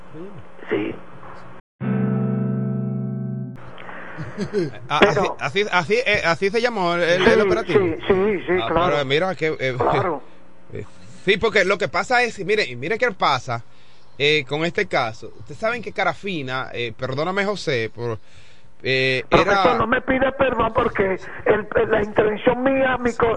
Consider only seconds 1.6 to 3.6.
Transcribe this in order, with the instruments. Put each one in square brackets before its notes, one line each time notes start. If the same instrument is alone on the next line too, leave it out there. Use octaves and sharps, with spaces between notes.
[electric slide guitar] C3 F#3 G3 A3 B3